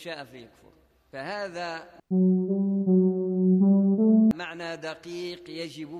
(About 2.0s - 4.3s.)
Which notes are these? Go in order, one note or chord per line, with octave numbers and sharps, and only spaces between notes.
F#3
G3
F#3
G3
A3